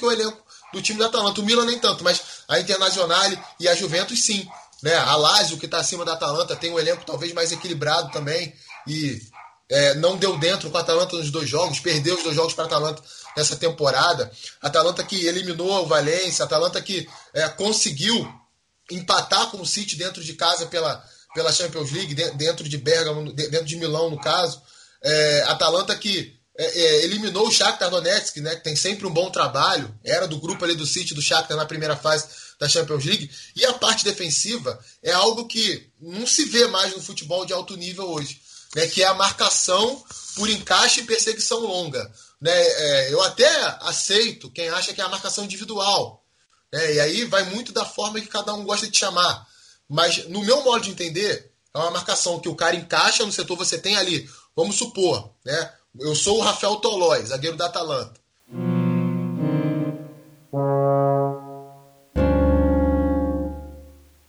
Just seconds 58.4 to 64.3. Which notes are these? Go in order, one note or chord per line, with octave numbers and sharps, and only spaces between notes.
B2 F3 F#3
D3 D#3 C4
C#3
D2 G2 F3 C#4 D4